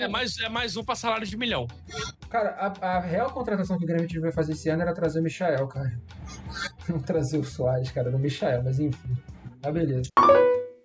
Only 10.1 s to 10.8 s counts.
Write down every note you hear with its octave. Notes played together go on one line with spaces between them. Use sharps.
C#6
D6
C#5
B4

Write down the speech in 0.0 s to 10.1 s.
É mais, é mais um pra salário de milhão. Cara, a, a real contratação que o Grêmio devia fazer esse ano era trazer o Michael, cara. Não trazer o Soares, cara, do Michael, mas enfim. Tá beleza.